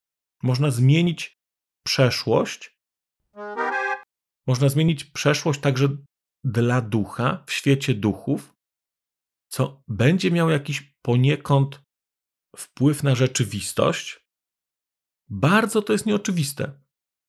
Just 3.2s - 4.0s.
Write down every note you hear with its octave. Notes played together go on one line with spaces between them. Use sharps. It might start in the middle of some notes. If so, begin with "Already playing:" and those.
G#3
B3 D#4 G4 A#4
G4 C5 G#5